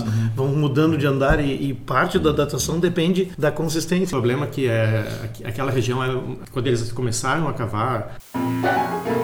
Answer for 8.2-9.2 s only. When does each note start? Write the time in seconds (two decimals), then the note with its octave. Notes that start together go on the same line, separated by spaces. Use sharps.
8.34 F2 A#2
8.63 C#4 F#4 D5 E5 F#5 G5
8.76 F1 G#5
8.91 G#4
9.05 F2 C3 A3 A#3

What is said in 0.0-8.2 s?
uhum. vão mudando de andar e, e, parte da datação depende da consistência. O problema é que é, é aquela região era, quando eles começaram a cavar,